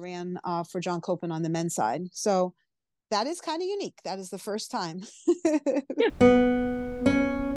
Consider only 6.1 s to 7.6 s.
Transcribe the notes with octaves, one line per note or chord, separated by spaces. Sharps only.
B3
C#4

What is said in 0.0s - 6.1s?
ran uh, for John Copeland on the men's side. So that is kind of unique. That is the first time. yeah,